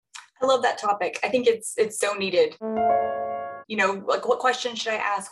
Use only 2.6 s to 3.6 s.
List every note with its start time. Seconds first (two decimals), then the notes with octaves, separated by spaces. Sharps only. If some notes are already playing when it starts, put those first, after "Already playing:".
Already playing: A3
2.77 F5
2.89 C#5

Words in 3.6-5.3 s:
You know, like what questions should I ask?